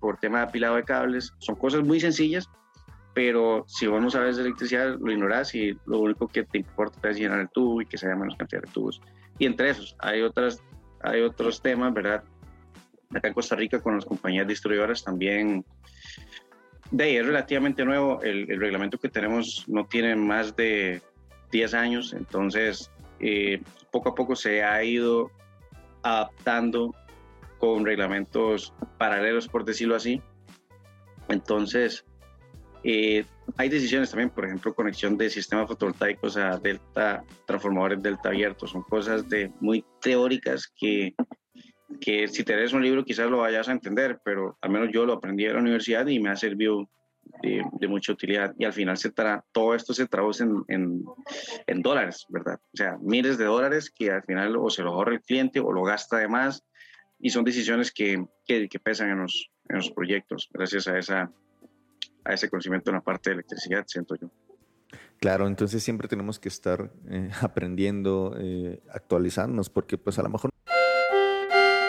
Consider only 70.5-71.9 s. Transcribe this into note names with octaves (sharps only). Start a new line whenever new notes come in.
C5 F5
G4
G4 F5